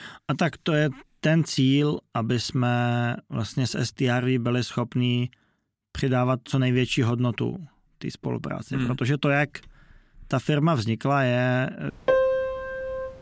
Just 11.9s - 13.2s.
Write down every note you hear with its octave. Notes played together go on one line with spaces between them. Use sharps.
C5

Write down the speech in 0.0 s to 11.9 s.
A tak to je ten cíl, aby jsme vlastně s STRV byli schopní přidávat co největší hodnotu té spolupráci, hmm. protože to, jak ta firma vznikla, je,